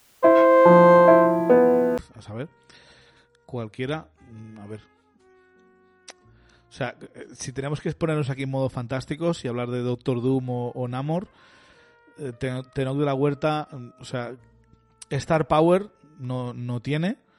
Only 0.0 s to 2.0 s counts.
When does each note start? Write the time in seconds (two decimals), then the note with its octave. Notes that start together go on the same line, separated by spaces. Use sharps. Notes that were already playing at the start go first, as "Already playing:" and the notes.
0.23 E4 C5
0.65 F3
1.08 E4
1.50 B3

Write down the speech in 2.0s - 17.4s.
a saber. Cualquiera, mm, a ver. O sea, eh, si tenemos que exponernos aquí en modo fantásticos y hablar de Doctor Doom o, o Namor, eh, Ten- Tenoch de la Huerta, mm, o sea, Star Power no, no tiene,